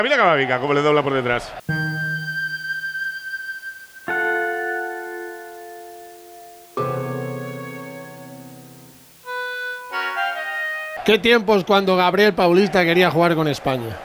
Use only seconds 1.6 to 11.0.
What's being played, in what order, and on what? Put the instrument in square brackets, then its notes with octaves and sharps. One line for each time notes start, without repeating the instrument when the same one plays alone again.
[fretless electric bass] D#3 [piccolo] G6
[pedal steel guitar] F4 A4 F#5
[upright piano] E2 C5 [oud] C3 B3 A4 [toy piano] G#4 [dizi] C#5
[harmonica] B4
C#4 F#4 A#4
F5 G5
D#5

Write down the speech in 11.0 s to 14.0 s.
¿Qué tiempos cuando Gabriel Paulista quería jugar con España?